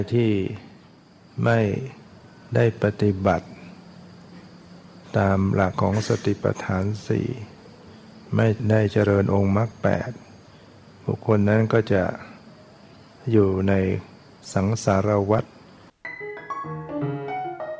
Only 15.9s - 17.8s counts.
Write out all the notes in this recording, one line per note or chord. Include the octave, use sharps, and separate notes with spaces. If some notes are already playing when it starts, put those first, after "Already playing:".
B6
G#4
G#6
C#6
D#2
D4
C#3
F#5
F4
D#5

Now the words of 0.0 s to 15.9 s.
ที่ไม่ได้ปฏิบัติตามหลักของสติปัฏฐานสี่ไม่ได้เจริญองค์มรรคแปดบุคคลนั้นก็จะอยู่ในสังสารวัฏ